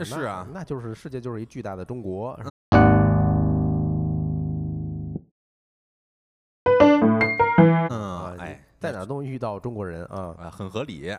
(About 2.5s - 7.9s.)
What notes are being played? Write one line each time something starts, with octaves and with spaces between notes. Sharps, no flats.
G#1 D#2 D5 F#5
B4
D4
A2
C7
A#4
E3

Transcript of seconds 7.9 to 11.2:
嗯啊哎在哪儿都能遇到中国人啊。啊，很合理。